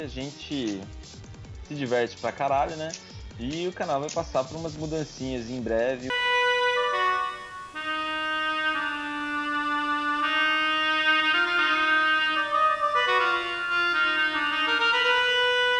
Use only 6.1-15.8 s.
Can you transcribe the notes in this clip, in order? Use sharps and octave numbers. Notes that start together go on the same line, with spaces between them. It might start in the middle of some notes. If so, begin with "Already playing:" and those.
Already playing: B4
D5
F#4
D#4
D4
D#4
D#4
F4
F4
D#4
D#4
D5
D#5
D5
D5
B4
F#4
F4
F4
D#4
D#4
D4
D#4
A#4
A#4
B4
B4